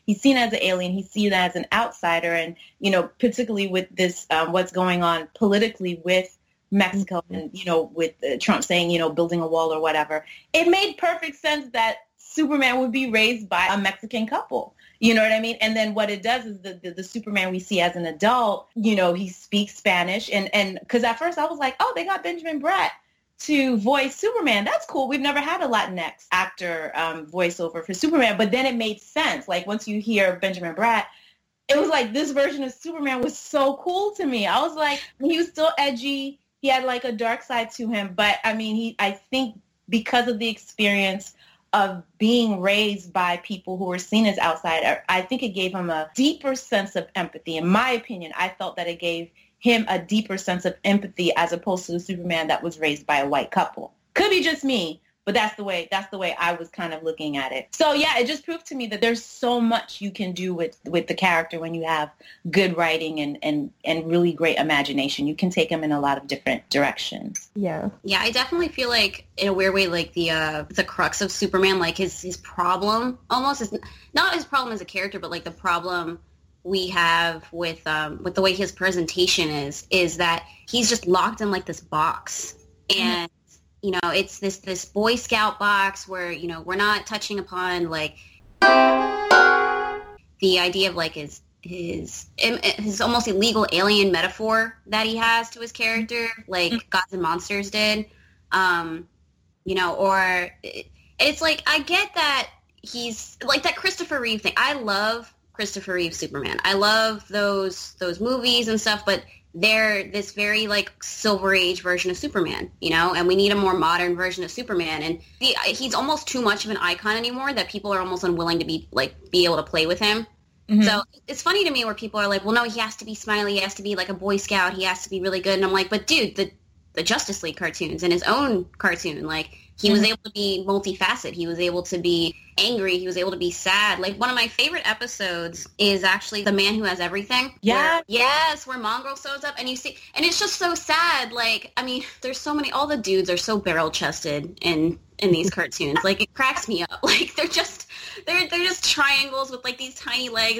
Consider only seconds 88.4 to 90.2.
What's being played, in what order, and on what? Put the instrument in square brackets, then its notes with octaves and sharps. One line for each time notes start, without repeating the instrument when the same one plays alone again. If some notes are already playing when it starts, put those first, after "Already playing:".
[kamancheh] C4 E4 [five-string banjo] G4
[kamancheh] G#4
[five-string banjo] C4 F#4 A#4